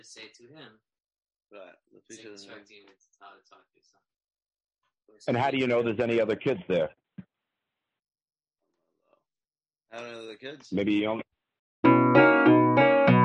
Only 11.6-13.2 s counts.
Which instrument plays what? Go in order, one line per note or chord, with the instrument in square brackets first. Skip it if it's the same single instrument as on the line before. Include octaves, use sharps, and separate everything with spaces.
[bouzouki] B2 [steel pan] C#4 E4
[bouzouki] A#3 C#4 [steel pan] D#4 F#4
[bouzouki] B2 [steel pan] D#4 F#4
[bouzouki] A#3 C#4
[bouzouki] B2 [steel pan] F#3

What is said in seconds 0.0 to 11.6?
say to him, Right. The it's feature is- instructing you how to talk to your son. And how do you know there's any other kids there? How do you know the kids? Maybe you only,